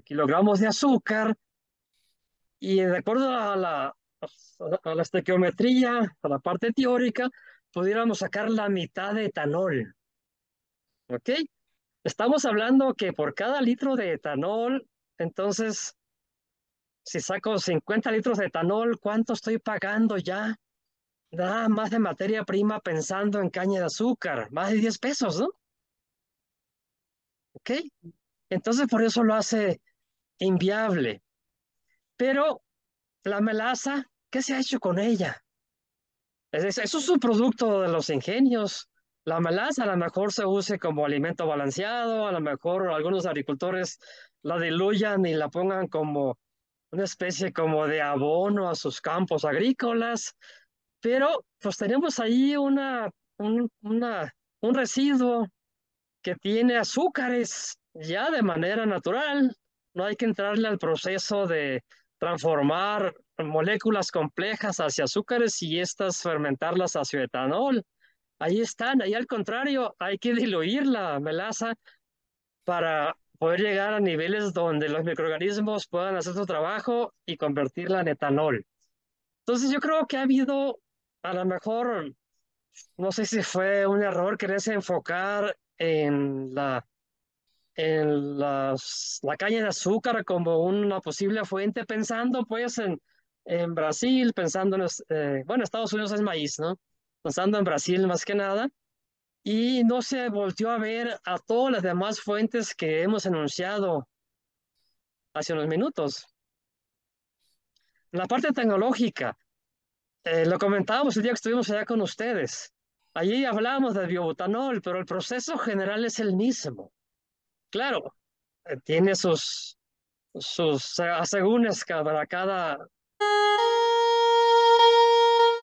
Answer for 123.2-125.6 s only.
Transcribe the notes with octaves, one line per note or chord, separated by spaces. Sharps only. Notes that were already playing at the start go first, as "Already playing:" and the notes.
Already playing: G#4
A#4
A#4
A#4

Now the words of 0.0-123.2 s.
kilogramos de azúcar. Y de acuerdo a la, a la estequiometría, a la parte teórica, pudiéramos sacar la mitad de etanol. ¿Ok? Estamos hablando que por cada litro de etanol, entonces, si saco 50 litros de etanol, ¿cuánto estoy pagando ya? Nada más de materia prima pensando en caña de azúcar, más de 10 pesos, ¿no? ¿Ok? Entonces, por eso lo hace inviable. Pero la melaza, ¿qué se ha hecho con ella? Eso es un producto de los ingenios. La melaza a lo mejor se use como alimento balanceado, a lo mejor algunos agricultores la diluyan y la pongan como una especie como de abono a sus campos agrícolas, pero pues tenemos ahí una, un, una, un residuo que tiene azúcares ya de manera natural. No hay que entrarle al proceso de transformar moléculas complejas hacia azúcares y estas fermentarlas hacia etanol. Ahí están, ahí al contrario, hay que diluir la melaza para poder llegar a niveles donde los microorganismos puedan hacer su trabajo y convertirla en etanol. Entonces yo creo que ha habido, a lo mejor, no sé si fue un error quererse enfocar en la en las, la caña de azúcar como una posible fuente, pensando pues en, en Brasil, pensando en, eh, bueno, Estados Unidos es maíz, ¿no? Pensando en Brasil más que nada, y no se volvió a ver a todas las demás fuentes que hemos enunciado hace unos minutos. La parte tecnológica, eh, lo comentábamos el día que estuvimos allá con ustedes. Allí hablamos de biobutanol, pero el proceso general es el mismo. Claro, eh, tiene sus, sus asegúnes para cada,